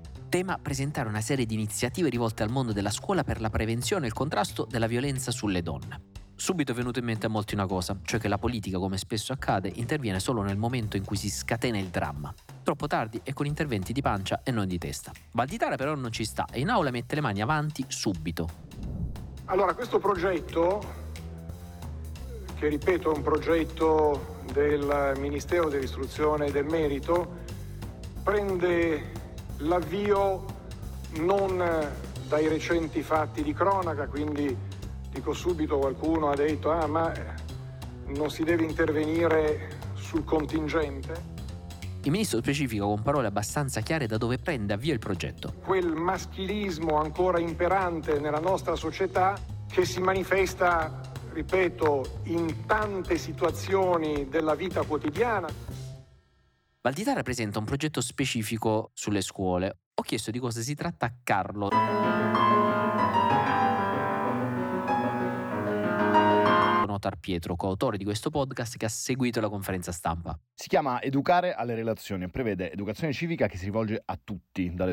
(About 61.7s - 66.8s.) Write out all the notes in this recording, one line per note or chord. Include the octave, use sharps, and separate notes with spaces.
A2 B5
G#3
F3
A2
A2 C6
G#3
F3
A2
G2 B5
G3 A#5
D3 G#5
G2 G5
G2
G3
D3
G2
B2
B2
F#3
F#3
B2 G#5
B2
F#3
F#3
G#2
G#3
F3
G#2
G#2 A#5
G#3
F3 C6
C6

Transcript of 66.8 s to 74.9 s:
Notar Pietro, coautore di questo podcast che ha seguito la conferenza stampa. Si chiama Educare alle relazioni e prevede educazione civica che si rivolge a tutti, dalle